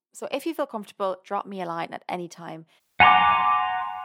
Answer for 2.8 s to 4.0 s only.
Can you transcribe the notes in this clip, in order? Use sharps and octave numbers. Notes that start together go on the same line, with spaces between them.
F#5 G#5 A#5 C6 D6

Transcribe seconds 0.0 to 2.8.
So if you feel comfortable, drop me a line at any time.